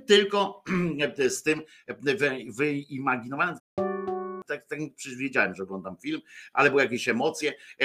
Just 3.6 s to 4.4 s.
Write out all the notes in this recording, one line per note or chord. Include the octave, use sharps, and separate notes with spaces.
G3 F#4 D5
F#4